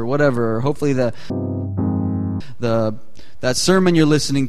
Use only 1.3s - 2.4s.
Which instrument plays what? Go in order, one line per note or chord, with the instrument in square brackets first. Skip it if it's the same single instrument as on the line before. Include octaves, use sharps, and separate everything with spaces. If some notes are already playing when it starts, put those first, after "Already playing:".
Already playing: [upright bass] G2 [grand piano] C3 F3 B3 D#4 G4
[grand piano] F2 D#3 G#3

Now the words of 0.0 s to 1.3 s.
or whatever. Or hopefully the,